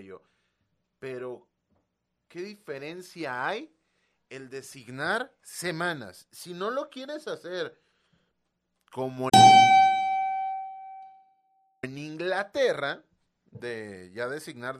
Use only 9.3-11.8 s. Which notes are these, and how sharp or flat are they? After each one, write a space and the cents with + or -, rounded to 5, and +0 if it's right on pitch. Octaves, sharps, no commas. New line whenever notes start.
G5 -30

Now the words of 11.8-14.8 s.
en Inglaterra, de ya designar